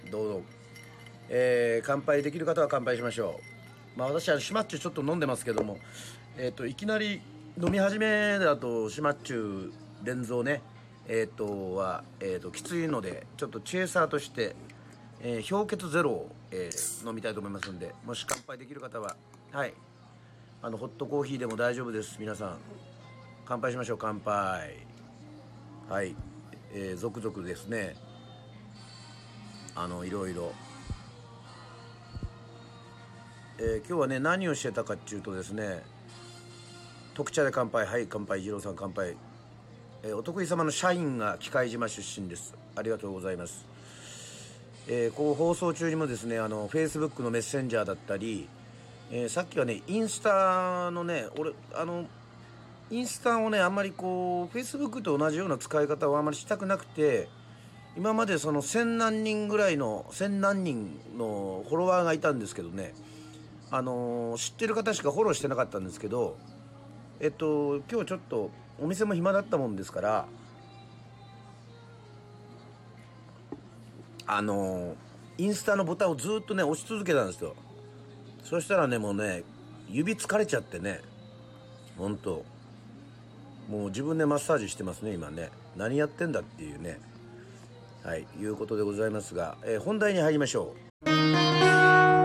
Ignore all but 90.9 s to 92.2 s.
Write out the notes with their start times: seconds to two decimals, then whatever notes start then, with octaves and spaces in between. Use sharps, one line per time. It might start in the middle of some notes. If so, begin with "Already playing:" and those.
91.06 D#3 D#4
91.34 F4
91.52 F4
91.61 F#4